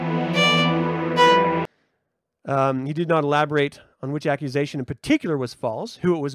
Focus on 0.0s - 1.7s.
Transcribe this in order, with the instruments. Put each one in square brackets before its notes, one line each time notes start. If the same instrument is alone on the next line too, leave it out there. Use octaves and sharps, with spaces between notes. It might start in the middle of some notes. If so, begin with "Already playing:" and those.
Already playing: [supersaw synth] F2 E3 B3
[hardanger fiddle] D5
[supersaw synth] F2 E3 G3 [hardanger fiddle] B4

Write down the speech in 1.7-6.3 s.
Um, he did not elaborate on which accusation in particular was false, who it was